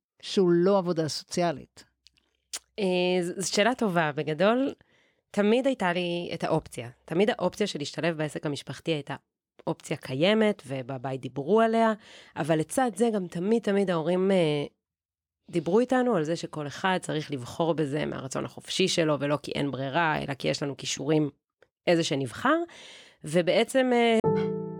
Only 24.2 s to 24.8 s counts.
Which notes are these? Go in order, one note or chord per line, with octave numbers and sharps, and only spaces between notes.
E3 G3 A4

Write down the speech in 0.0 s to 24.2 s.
שהוא לא עבודה סוציאלית? אה, זו שאלה טובה, בגדול, תמיד הייתה לי את האופציה. תמיד האופציה של להשתלב בעסק המשפחתי הייתה אופציה קיימת, ובבית דיברו עליה, אבל לצד זה גם תמיד תמיד ההורים אה, דיברו איתנו על זה שכל אחד צריך לבחור בזה מהרצון החופשי שלו, ולא כי אין ברירה, אלא כי יש לנו כישורים איזה שנבחר, ובעצם uh,